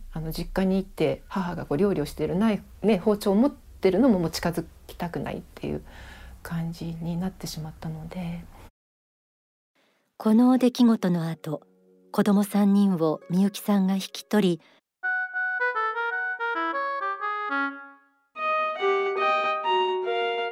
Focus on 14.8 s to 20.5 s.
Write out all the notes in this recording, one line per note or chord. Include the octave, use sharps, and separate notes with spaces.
F#5
F#5
B4
A4
A#4
F#5
A#4
E4
C#5
G4
G#4
C#4
D#5
G4 F#5
D#5 G5
F#4 A#5
A#4 F5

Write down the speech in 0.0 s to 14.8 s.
あの実家に行って母がこう料理をしてるナイフ、ね、包丁を持ってるのももう近づきたくないっていう感じになってしまったのでこの出来事の後 子供3人をみゆきさんが引き取り